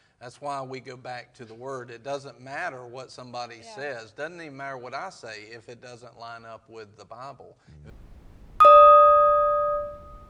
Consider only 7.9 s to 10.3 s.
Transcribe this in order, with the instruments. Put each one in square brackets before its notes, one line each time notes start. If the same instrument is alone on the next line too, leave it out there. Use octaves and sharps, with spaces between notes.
[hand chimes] D5 D#6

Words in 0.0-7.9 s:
That's why we go back to the word. It doesn't matter what somebody Yeah. says. Doesn't even matter what I say if it doesn't line up with the Bible, if